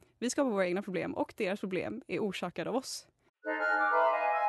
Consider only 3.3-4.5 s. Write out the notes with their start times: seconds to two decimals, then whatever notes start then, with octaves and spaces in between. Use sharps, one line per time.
3.44 D#4 A4 C5 F#6
3.58 G#5 F6 F#6
3.78 D6
3.91 B4 E5 A#5 C6
4.11 D#5 F5 G#5
4.32 G#5 E6 G#6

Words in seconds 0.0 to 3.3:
vi skapar våra egna problem och deras problem är orsakade av oss.